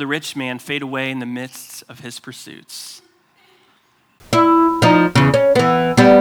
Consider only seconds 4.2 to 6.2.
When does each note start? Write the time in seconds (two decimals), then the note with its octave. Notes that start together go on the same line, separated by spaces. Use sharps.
4.33 E4
4.82 F3 D#4
5.15 E2 C#3
5.34 C#4
5.55 E3 B3
5.97 G3 B3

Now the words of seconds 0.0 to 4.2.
the rich man fade away in the midst of his pursuits.